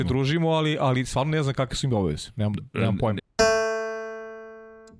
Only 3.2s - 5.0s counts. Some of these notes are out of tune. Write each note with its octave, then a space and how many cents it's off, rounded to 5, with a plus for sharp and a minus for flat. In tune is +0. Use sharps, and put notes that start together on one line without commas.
A3 +15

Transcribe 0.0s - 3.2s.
se družimo, ali, ali stvarno ne znam kakve su im obaveze. Nemam, nemam pojma.